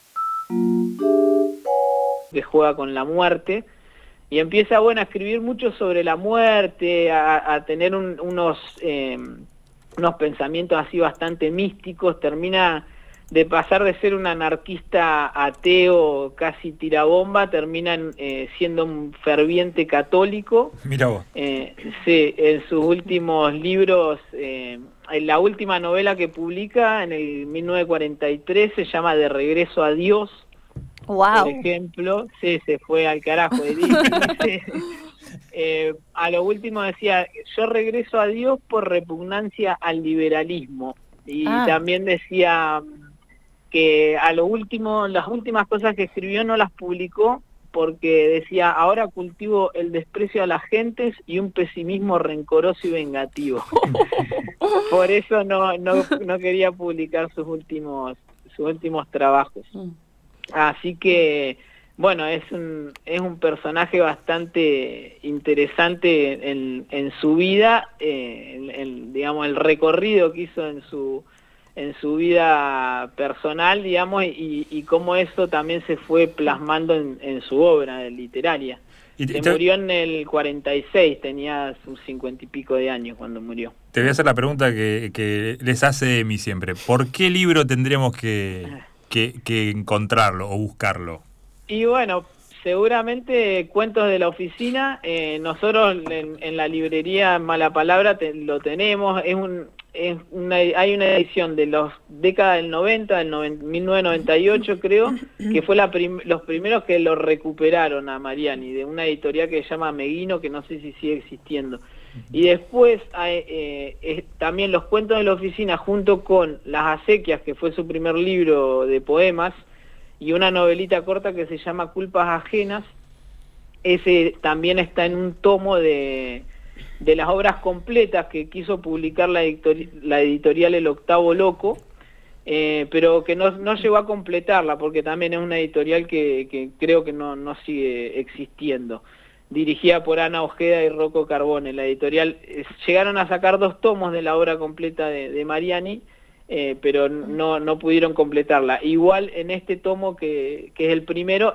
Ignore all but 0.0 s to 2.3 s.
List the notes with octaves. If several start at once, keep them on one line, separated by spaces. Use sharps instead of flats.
E6
F#3 A#3 F4
D4 G4 G#4 E5
B4 C#5 F#5 G#5